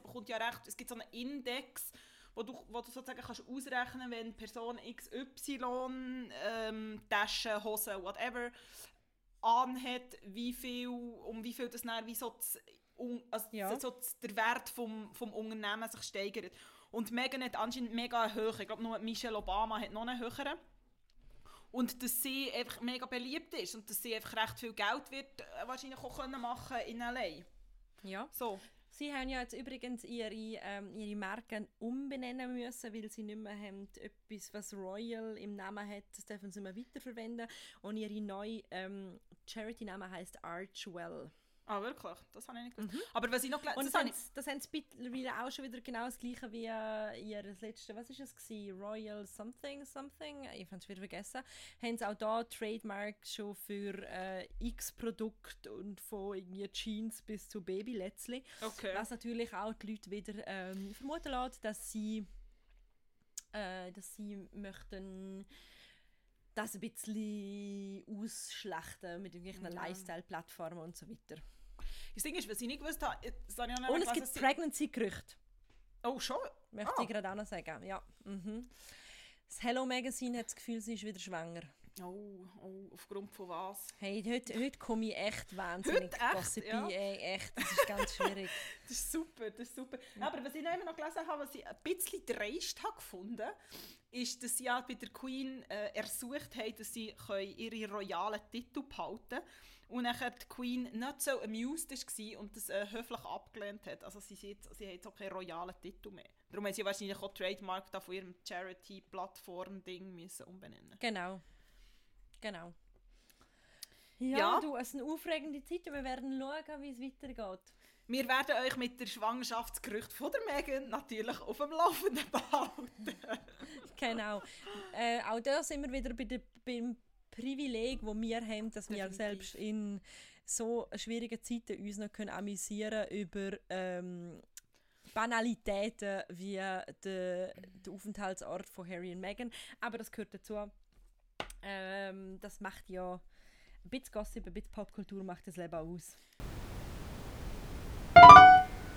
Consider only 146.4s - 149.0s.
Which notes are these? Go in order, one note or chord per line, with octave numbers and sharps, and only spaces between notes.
F5
B5
D6
F#5